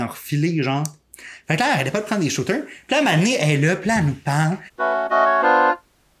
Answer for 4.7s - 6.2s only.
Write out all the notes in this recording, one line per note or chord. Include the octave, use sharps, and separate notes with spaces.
A3 C#4 F#4 B4
A3 C#4 F#4 D#5
C#5
B3 D4 F4 C5